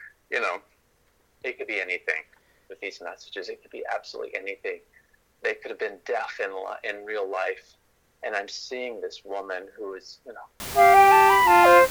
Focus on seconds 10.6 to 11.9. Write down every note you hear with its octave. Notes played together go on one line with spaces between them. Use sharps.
G4 F5
G5
A5
B5
F4 A5
C5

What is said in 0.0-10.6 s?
you know, it could be anything with these messages. It could be absolutely anything. They could have been deaf in in real life, and I'm seeing this woman who is, you know,